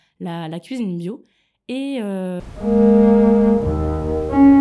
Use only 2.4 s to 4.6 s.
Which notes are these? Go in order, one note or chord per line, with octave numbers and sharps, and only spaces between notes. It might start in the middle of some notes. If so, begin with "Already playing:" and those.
G#3 A#3
D#2
C#4